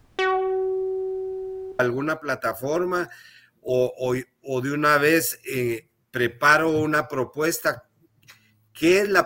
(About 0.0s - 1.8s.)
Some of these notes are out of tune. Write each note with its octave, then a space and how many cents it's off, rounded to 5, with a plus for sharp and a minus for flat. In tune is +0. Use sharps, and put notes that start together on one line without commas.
F#4 +40